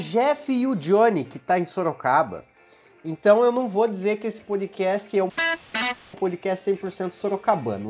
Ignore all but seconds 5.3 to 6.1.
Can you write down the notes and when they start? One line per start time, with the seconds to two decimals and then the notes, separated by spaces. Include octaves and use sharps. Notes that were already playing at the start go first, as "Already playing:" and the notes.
5.38 E4
5.75 A3
5.82 B3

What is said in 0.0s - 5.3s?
Jeff e o Johnny que tá em Sorocaba. Então eu não vou dizer que esse podcast é um